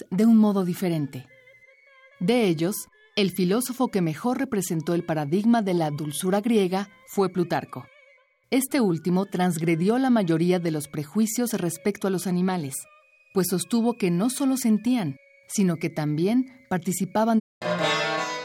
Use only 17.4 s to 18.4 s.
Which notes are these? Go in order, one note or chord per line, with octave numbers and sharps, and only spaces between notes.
A#2 F3
D#3 A3 D4
B3